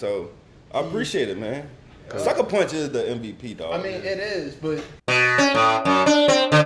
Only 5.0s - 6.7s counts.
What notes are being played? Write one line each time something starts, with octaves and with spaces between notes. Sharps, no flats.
B2
C#4
A2
F#2
D4
C4
D3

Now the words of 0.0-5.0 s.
So I mm-hmm. appreciate it, man. Sucker Punch is the MVP, dog. I mean, it is, but